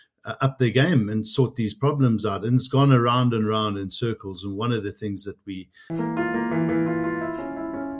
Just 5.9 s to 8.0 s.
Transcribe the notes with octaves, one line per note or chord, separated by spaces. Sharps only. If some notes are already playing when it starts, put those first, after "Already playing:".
Already playing: E3
A#3
F4
A#3
E3
E3
F4
F4
E4
C#4
E4
C#4